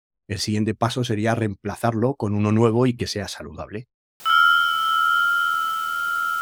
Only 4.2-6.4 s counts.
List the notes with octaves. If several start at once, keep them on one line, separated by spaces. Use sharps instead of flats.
E6 F6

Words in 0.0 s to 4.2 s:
el siguiente paso sería reemplazarlo con uno nuevo y que sea saludable.